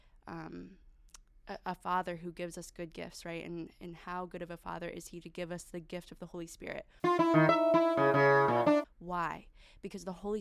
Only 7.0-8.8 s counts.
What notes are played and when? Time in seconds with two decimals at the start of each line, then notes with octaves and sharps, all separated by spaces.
7.04 F4
7.19 E4
7.34 D#3
7.49 E5
7.74 E4
7.97 C#3
8.14 C#3
8.48 A#2
8.66 D4